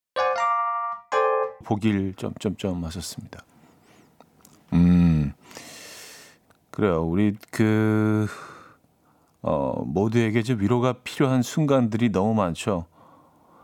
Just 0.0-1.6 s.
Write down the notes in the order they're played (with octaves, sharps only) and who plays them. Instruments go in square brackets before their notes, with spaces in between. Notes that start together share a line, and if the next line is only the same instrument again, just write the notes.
[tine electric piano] C5 D5 F#5 G#5
F5 A#5 D6
A4 C5 D5 G5 G#5 C6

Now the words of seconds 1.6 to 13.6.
보길 점점점 하셨습니다. 음, 그래요. 우리 그 어, 모두에게 좀 위로가 필요한 순간들이 너무 많죠.